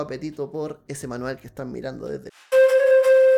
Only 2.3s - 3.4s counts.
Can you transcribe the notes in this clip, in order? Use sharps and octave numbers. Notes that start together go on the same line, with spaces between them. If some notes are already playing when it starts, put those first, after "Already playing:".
C5
C5
C#5
C5
C5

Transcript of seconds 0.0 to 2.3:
apetito por ese manual que están mirando desde